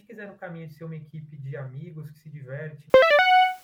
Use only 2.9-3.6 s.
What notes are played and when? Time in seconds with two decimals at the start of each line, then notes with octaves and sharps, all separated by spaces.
2.94 C5
3.02 E5
3.10 D5
3.19 F#5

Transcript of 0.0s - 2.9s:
quiser no caminho de ser uma equipe de amigos que se diverte,